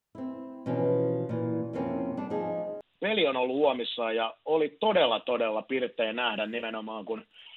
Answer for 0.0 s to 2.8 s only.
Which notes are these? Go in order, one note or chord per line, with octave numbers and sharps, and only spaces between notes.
C4 E4
B2 E3 F3 C#4
A#2 E3
F2 C3 A#3 C4 C#4 E4
G3 D4
F3 D#4 G#4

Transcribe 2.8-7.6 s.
peli on ollut huomissaan ja oli todella, todella pirteä nähdä nimenomaan, kun